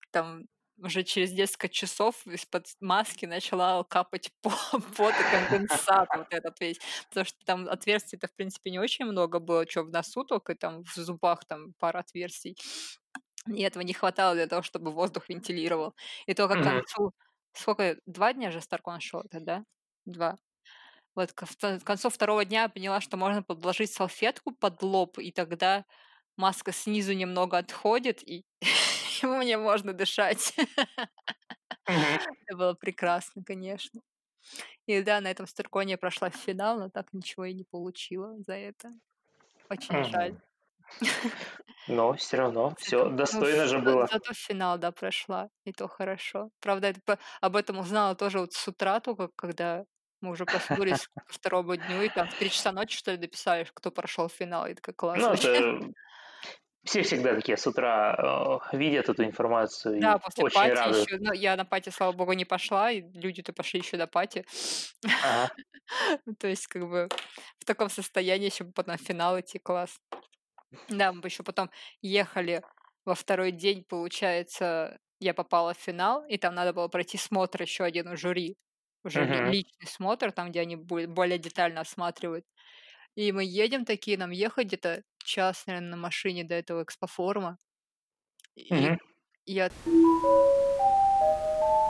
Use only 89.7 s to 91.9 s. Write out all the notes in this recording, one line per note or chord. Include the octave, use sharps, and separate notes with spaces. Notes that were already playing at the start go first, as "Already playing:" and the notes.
E4
B5
C#5
G5
D#5
A5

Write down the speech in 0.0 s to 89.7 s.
там уже через несколько часов из-под маски начала капать пот и конденсат вот этот весь. Потому что там отверстий-то, в принципе, не очень много было, что в носу только, там в зубах там пара отверстий. И этого не хватало для того, чтобы воздух вентилировал. И только к концу... Сколько? Два дня же Старкон шел это, да? Два. Вот к концу второго дня я поняла, что можно подложить салфетку под лоб, и тогда маска снизу немного отходит, и мне можно дышать. Это было прекрасно, конечно. И да, на этом Старконе я прошла в финал, но так ничего и не получила за это. Очень жаль. Но все равно все достойно же было. Зато финал, да, прошла, и то хорошо. Правда, об этом узнала тоже вот с утра только, когда мы уже проснулись ко второму дню, и там в три часа ночи, что ли, дописали, кто прошел финал, и такая классно. Ну, это все всегда такие с утра э, видят эту информацию. Да, после очень пати рады. еще. Ну, я на пати, слава богу, не пошла, и люди-то пошли еще до пати. Ага. То есть, как бы в таком состоянии еще потом финал идти класс. Да, мы еще потом ехали во второй день, получается, я попала в финал, и там надо было пройти смотр еще один у жюри. Уже uh-huh. личный смотр, там, где они более детально осматривают. И мы едем такие, нам ехать где-то час, наверное, на машине до этого экспофорума. И mm-hmm. я